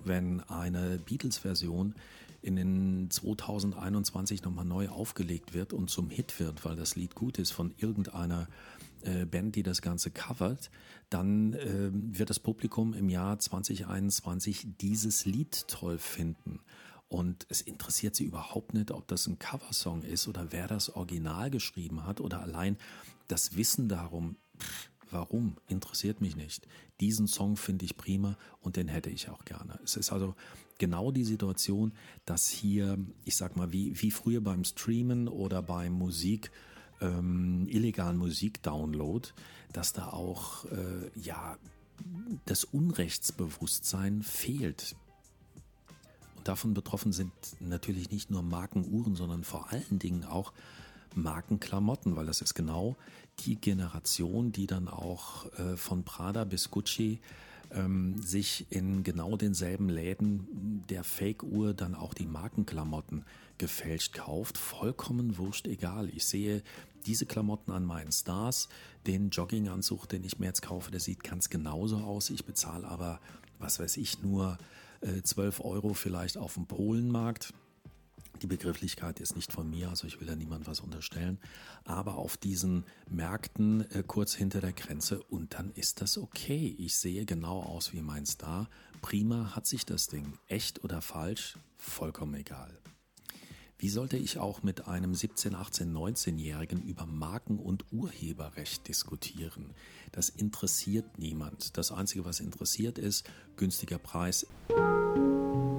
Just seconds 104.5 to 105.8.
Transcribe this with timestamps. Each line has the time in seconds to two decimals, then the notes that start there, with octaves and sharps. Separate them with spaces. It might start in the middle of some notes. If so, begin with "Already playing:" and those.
104.70 A#4
104.77 F3 G#4
105.16 C#4
105.54 C3